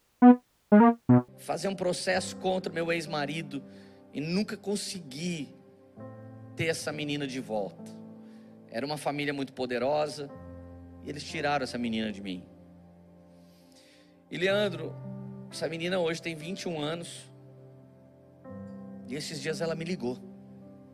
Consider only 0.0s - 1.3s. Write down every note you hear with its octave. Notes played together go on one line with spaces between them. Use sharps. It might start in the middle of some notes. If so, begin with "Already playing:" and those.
B3
G#3
A#3
B2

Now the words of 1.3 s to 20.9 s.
fazer um processo contra meu ex-marido e nunca consegui ter essa menina de volta. Era uma família muito poderosa e eles tiraram essa menina de mim. E Leandro, essa menina hoje tem 21 anos. E esses dias ela me ligou.